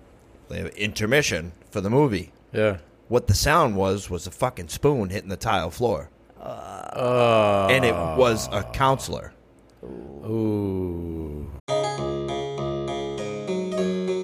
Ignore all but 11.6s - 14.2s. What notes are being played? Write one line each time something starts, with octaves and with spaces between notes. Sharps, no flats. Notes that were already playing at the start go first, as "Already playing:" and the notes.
C#3 D#4
G#4
C#2
C#3
C#2
C#3
G#2 D#5
F#3
D#5
F#2 C#5
F#3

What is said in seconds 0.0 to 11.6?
we have intermission for the movie. Yeah. What the sound was was a fucking spoon hitting the tile floor, Uh, and it was a counselor. Ooh.